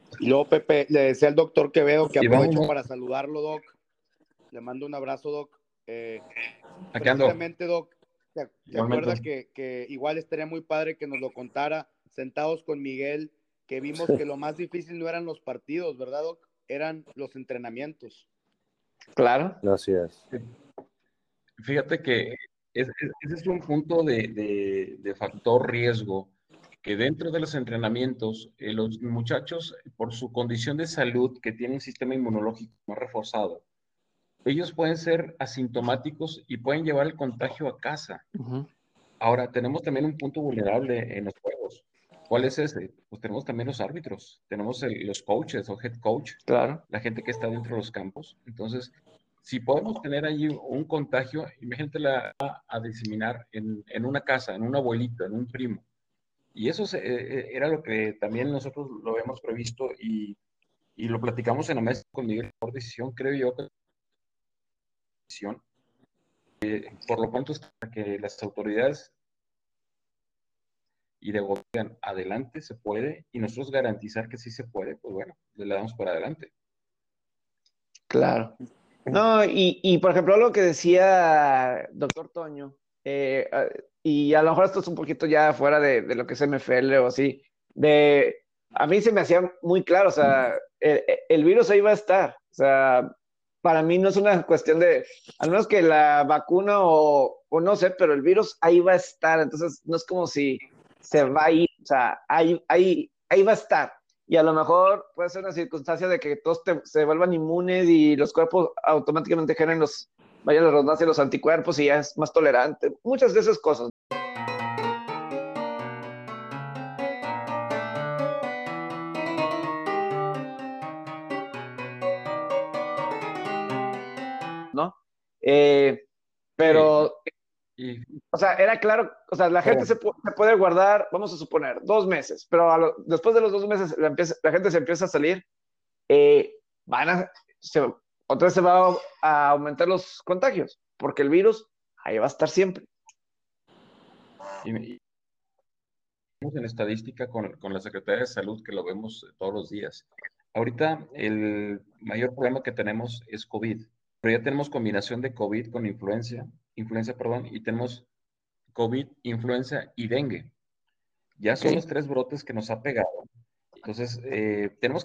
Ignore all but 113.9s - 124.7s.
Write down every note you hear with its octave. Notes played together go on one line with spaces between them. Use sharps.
B3 C5
A#2
B4
A#2
A4
A#3 A#4
D#3 A4
C#4 G#4
A#3 D4
B2
B2
A3
C#3
C4
B3 C#4
A#2 D4
A#2 D4
A3 D4
D3
C#4
B3
E3
E3
B3 D#4
E4
D#3 D#4
E4
D#3
G#3 G4
D3
C4
C4
D#3
D#3
C#4 G4
B2 G#4
B2 B4
B3 C#5
D#3 D5
D#3 C#5
B3 D5
D#3 C#5
A4
D#3 G#4
F#4
G#3 G4
C3
B3
C4
E3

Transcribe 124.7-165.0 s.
¿no? Eh, pero, o sea, era claro, o sea, la gente se, puede guardar, vamos a suponer, dos meses, pero después de los dos meses la, la, gente se empieza a salir, eh, van a, otra vez se va a aumentar los contagios, porque el virus ahí va a estar siempre. Y, en estadística con, con, la Secretaría de Salud, que lo vemos todos los días. ahorita el mayor problema que tenemos es COVID, pero ya tenemos combinación de COVID con influencia, influencia, perdón, y tenemos COVID, influenza y dengue. Ya son los tres brotes que nos ha pegado. Entonces, eh, tenemos